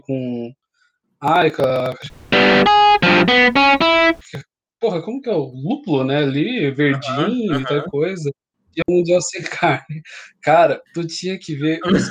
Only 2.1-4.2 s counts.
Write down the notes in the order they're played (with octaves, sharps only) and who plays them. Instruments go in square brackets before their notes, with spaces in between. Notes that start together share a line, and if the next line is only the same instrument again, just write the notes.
[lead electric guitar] G3 B3
G#4
G2 F3
B3
C#4
E4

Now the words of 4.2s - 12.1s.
porra, como que é o lúpulo, né? Ali, verdinho uhum, uhum. e tal coisa. Dia Mundial Sem Carne. Cara, tu tinha que ver os